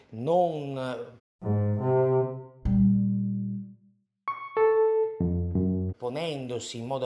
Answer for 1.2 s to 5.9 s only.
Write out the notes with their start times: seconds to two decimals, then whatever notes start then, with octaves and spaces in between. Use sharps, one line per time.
1.42 G#2
1.80 C3
2.65 A#2 G3
4.28 C#6
4.57 A4
5.20 F2
5.55 F#2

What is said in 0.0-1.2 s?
non